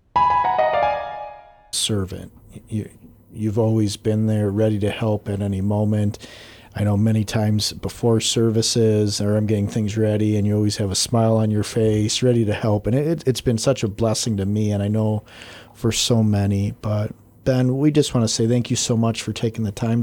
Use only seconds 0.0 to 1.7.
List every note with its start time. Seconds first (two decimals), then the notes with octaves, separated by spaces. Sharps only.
0.16 G#5 B5
0.30 G#5 B5
0.44 F#5 A#5
0.58 D#5 F#5
0.73 D5 F5
0.83 G#5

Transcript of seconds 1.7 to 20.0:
servant. You, you've always been there, ready to help at any moment. I know many times before services or I'm getting things ready, and you always have a smile on your face, ready to help. And it, it's been such a blessing to me, and I know for so many. But Ben, we just want to say thank you so much for taking the time